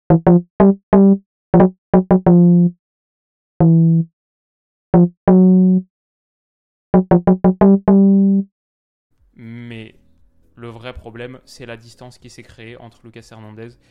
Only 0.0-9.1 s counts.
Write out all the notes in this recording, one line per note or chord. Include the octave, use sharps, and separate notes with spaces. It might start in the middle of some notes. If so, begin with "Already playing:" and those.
E3
F3
G3
G3
F3
F#3
F#3
F#3
F3
E3
F3
F#3
F#3
F3
F#3
F#3
G3
G3